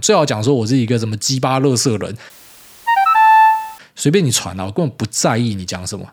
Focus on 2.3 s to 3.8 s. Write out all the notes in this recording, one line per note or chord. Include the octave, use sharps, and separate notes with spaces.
A#5
G5
E6
A5